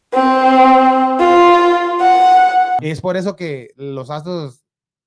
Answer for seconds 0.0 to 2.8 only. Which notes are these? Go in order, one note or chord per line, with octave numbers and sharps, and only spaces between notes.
C4
F4
F#5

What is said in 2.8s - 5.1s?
es por eso que los Astros,